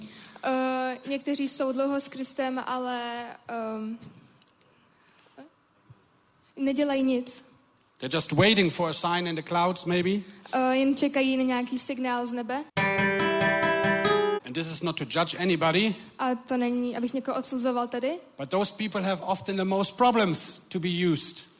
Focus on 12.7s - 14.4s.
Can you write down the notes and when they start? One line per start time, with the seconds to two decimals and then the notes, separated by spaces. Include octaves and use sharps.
12.77 G3
12.98 G3
13.19 E4
13.41 G3
13.62 E4
13.84 G3
14.05 G#4